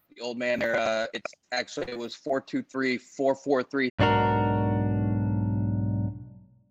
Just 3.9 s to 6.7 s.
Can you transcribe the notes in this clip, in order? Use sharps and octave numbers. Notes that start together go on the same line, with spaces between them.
B1 G#2 D4 F#4 A#4